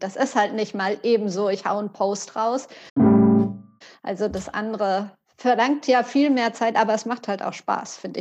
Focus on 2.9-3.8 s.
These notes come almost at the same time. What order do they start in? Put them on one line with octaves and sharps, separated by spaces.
C#3 A2 G3